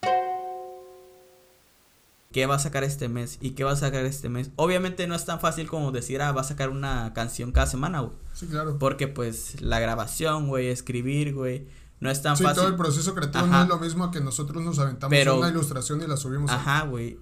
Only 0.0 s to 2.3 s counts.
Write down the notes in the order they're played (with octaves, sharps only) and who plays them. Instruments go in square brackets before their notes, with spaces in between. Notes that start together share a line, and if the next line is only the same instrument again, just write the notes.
[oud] F#4 C5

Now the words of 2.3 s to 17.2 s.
qué va a sacar este mes y qué va a sacar este mes. Obviamente no es tan fácil como decir, ah, va a sacar una canción cada semana, güey. Sí, claro. Porque pues la grabación, güey, escribir, güey, no es tan Sí, fácil. todo el proceso creativo Ajá. no es lo mismo que nosotros nos aventamos Pero- una ilustración y la subimos. Ajá, güey,